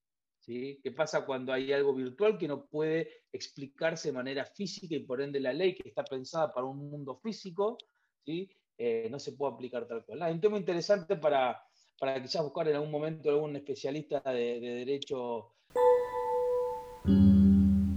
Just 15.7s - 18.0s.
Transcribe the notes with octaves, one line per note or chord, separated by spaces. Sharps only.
B4 A5 B5
E2 G2 G3 C#4